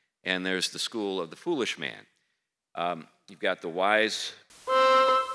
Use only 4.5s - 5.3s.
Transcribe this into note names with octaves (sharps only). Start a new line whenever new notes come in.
C5 E6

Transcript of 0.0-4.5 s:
and there's the school of the foolish man. Um, you've got the wise